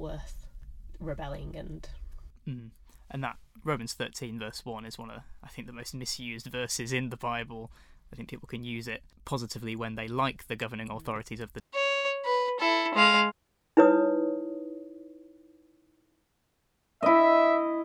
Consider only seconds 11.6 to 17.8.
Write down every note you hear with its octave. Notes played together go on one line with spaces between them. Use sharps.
C#5
B4
E4 A4
G#3 F5
D#4 E4 B4 C#5 D#6
E4 D#5 E5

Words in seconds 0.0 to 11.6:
worth rebelling and. Mm. And that Romans 13, verse 1, is one of, I think, the most misused verses in the Bible, I think people can use it positively when they like the governing authorities of the